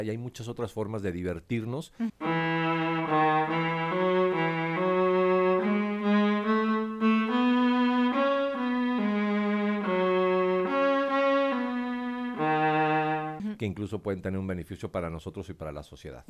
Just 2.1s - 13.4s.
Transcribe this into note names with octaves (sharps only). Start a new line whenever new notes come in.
E3
D#3
E3
F#3
E3
F#3
G#3
G#3
A3
A3
B3
C#4
B3
G#3
F#3
C#4
C#4
B3
D#3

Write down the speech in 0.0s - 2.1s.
Y hay muchas otras formas de divertirnos